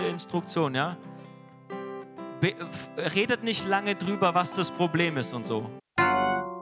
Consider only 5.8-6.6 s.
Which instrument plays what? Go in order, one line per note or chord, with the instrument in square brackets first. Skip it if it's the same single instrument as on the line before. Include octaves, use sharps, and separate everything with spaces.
[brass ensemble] G1 F#5 [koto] F#3 F4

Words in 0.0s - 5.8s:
Instruktion, ja? Redet nicht lange drüber, was das Problem ist und so,